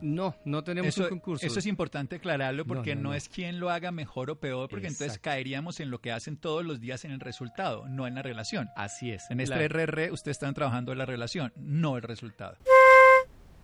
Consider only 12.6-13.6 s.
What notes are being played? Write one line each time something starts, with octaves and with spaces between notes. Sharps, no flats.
C5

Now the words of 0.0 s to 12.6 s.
No, no tenemos un concurso. Eso es importante aclararlo porque no, es quien lo haga mejor o peor, porque entonces caeríamos en lo que hacen todos los días en el resultado, no en la relación. Así es. En este RR ustedes están trabajando en la relación, no el resultado.